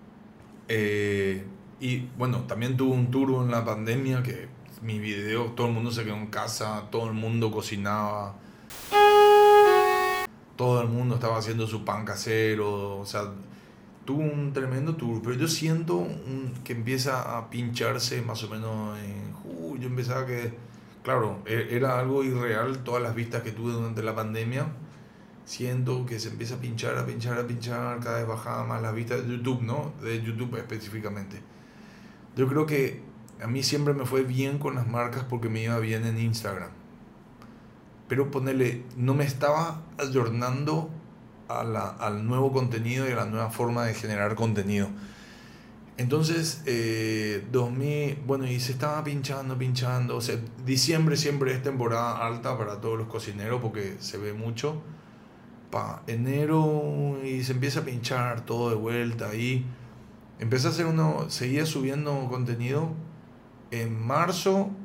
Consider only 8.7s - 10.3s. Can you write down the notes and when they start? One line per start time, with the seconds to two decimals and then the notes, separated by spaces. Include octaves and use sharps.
8.92 G#4
9.66 F#4